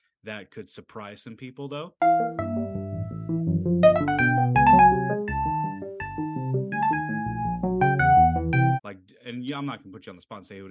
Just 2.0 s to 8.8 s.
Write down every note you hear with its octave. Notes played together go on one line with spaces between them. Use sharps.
E3 F5
A#3
G2 E5
G3
G2
A1
A1
E3
F#2
F3
G1 D#5
E5
D3
F#5
B2 G5
B3
C#2 G#5
A5
F#3
G#5
C3
G#3
C#2 A5
D#3
G2
G3
G1 A5
D#3
C3
G3
D2 G#5
A5
D#3 G#5
A2
A#1
A#1
F#3
C#3 G5
E2 F#5
E2
E3
C3 G5